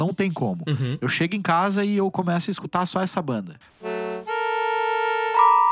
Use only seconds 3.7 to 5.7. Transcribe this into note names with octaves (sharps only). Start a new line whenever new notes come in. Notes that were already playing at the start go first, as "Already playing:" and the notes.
F#3 A3
A4 A#4
A#5 B5 D6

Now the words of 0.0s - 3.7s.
Não tem como. Uhum. Eu chego em casa e eu começo a escutar só essa banda.